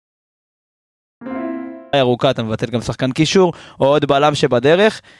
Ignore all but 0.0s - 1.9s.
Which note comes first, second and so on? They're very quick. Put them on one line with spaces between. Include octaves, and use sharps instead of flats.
A#3 C4 F4 E4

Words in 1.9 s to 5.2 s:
היא ארוכה אתה מבטל גם שחקן קישור, או עוד בלם שבדרך.